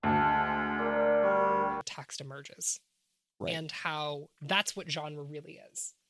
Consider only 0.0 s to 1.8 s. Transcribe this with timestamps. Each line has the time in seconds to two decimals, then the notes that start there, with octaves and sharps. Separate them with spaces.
0.03 D2 A5
0.21 G#3
0.79 D4 A#4
1.23 G3 C#6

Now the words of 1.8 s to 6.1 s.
text emerges. Right. And how that's what genre really is.